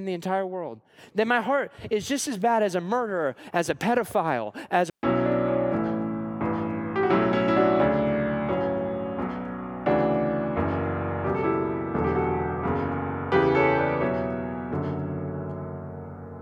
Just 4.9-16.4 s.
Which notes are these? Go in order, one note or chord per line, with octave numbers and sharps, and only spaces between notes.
B1 B2 F#3 C#4 E4
D4
C#4 E4
A1 A2 E3 C#4 E4
A1 G2 E3
G4
F#4
B1 A2 F#3 C#4 E4
C#4 E4
E4
D4 F#4
D2 C#3 F#3 D4
A1 G2 F#3 C#4 E4
B1 B2 F#3
D2 C#3 E3 D4 F#4
F#1 F#2 E3
C#2 B2 F#3 G4
A4
E4 G4
E1 E2 D3 F#3 A4
G4
F#4 A4
F#1 E2 C#3
E2 C#3 E3 G4 B4
A4 C#5
B4 D5
E2 B2 F#3 C#5 E5
F#1 F#2 D3 F#3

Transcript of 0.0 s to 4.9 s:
the entire world, that my heart is just as bad as a murderer, as a pedophile, as